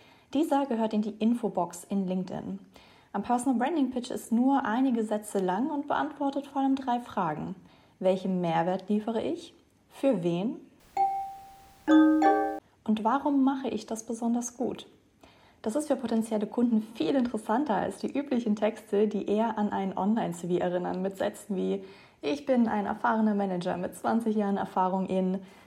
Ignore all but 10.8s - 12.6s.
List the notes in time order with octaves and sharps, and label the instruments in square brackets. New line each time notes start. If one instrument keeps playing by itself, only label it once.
[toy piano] G5
D#4 C#5 D#6
G#4 C#5 D#5 G5